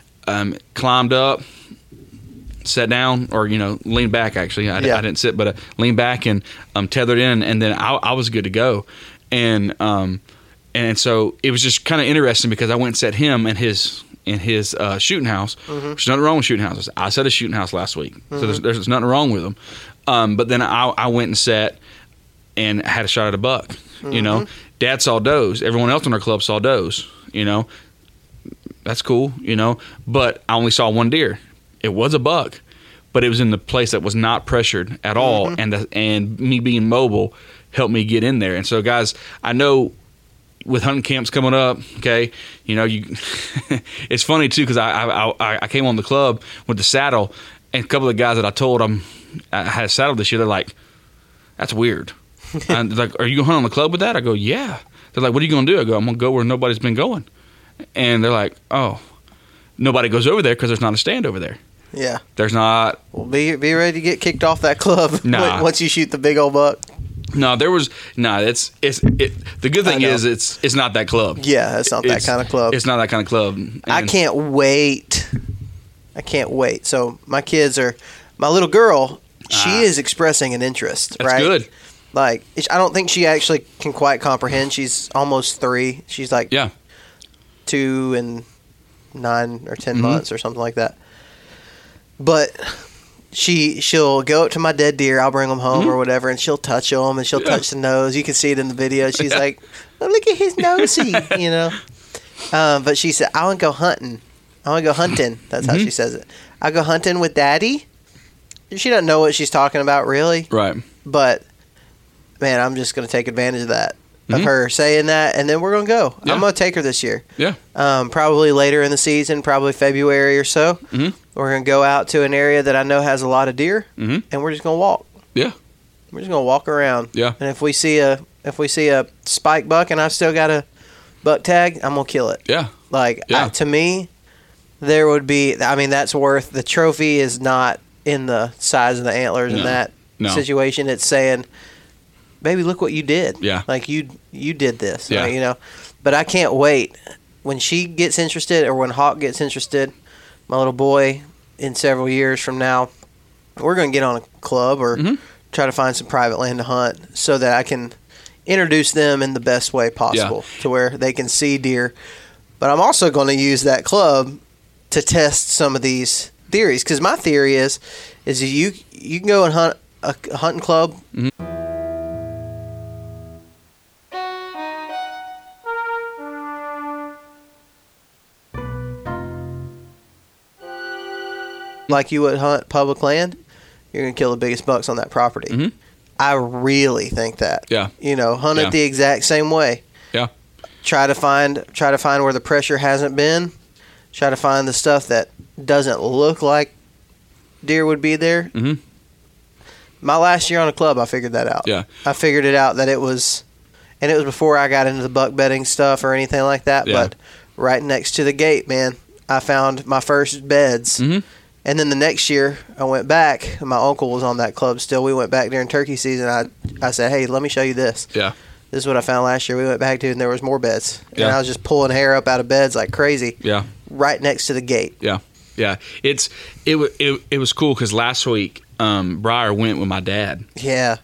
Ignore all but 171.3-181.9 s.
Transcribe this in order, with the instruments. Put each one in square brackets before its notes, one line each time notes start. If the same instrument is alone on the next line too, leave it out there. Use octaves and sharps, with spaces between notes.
[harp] E2 [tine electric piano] F3
[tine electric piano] A2
[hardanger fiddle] F#4
D#4
F#5
[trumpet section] A#4
D4
[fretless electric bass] B1 B2 [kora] B4 D5
[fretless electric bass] F1 C3 A3 [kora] D#4 F4
[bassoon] F3 [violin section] G4 F#6